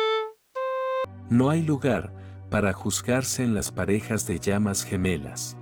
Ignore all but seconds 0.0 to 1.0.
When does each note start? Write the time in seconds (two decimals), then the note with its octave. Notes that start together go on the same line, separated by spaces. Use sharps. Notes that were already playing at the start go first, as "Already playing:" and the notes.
Already playing: A4
0.56 C5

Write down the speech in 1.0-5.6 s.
No hay lugar para juzgarse en las parejas de llamas gemelas.